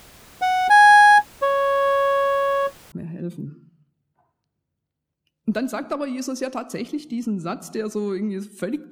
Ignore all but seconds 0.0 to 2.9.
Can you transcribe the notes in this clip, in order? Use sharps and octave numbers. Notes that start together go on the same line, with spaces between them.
F#5
G#5
C#5